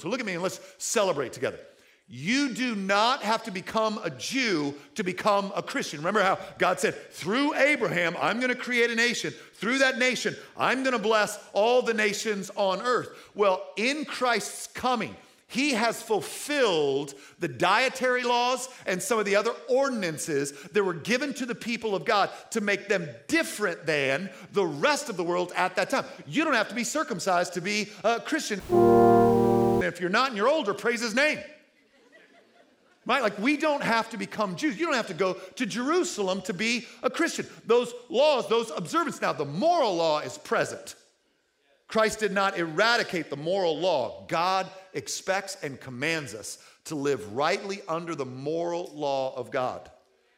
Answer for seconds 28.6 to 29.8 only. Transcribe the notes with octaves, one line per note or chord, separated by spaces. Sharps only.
A#2 G3 A#3 F4